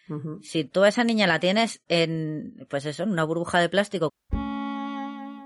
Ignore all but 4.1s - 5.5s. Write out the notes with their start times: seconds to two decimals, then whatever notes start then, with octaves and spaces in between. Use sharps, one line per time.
4.33 A3 C#4